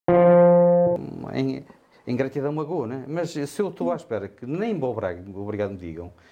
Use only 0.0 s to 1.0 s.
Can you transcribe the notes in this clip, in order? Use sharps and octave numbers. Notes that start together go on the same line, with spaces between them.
F3